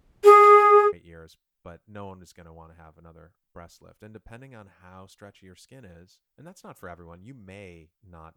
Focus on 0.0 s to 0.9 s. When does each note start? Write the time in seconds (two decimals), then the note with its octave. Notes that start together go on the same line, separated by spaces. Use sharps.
0.24 G#4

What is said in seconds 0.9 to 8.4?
eight years. But no one is going to want to have another breast lift. And depending on how stretchy your skin is, and that's not for everyone, you may not